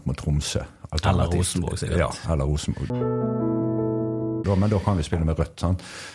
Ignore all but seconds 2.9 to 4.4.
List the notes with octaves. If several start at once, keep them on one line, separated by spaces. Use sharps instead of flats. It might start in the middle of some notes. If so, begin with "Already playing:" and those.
Already playing: B2
A4
A3
E4
B2
A4
A3
E4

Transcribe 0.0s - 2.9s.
mot Tromsø. Eller Rosenborg, sikkert. Ja, eller Rosenborg.